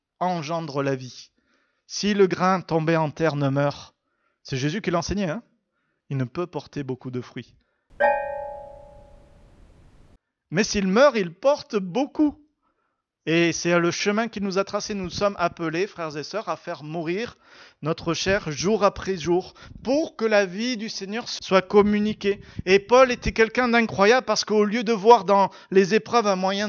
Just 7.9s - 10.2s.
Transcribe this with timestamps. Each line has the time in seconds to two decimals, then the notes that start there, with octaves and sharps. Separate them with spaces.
8.00 C#5 D5 E5 G#5 A5